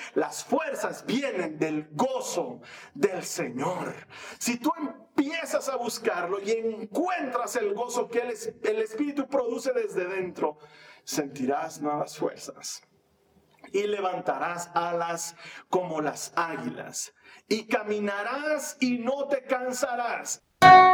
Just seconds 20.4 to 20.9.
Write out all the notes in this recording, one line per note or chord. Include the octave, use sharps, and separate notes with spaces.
F#4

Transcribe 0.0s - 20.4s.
Las fuerzas vienen del gozo del Señor. Si tú empiezas a buscarlo y encuentras el gozo que el, el Espíritu produce desde dentro, sentirás nuevas fuerzas y levantarás alas como las águilas. Y caminarás y no te cansarás.